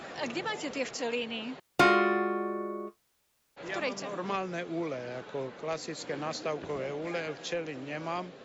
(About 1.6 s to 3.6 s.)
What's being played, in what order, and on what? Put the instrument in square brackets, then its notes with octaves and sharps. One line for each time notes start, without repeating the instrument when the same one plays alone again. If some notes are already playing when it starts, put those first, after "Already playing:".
[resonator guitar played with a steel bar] G#3 F4 F#4 D5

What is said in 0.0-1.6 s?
A kde máte tie včelíny?